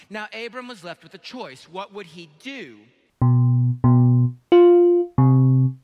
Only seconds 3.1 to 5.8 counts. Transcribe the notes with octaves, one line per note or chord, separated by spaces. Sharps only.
B2
B2
F4
C3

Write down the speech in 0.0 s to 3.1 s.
Now, Abram was left with a choice. What would he do?